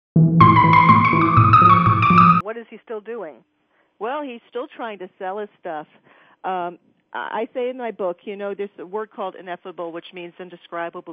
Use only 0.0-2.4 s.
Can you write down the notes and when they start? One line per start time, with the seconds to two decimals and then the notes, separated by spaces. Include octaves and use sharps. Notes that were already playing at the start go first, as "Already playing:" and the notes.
0.16 E3
0.40 A2 C6
0.56 B5
0.64 E3
0.73 C6
0.89 A2 C6
1.05 C#6
1.13 E3
1.21 D6
1.37 A2 D#6
1.53 D#6
1.62 F3
1.69 C#6
1.86 A2 D6
2.02 D6
2.10 F3
2.18 D#6